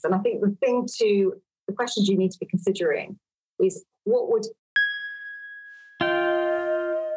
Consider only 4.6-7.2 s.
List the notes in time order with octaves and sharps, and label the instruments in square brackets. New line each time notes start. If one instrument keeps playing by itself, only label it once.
[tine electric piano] G#6
[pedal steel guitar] F4 G5 [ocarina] D#5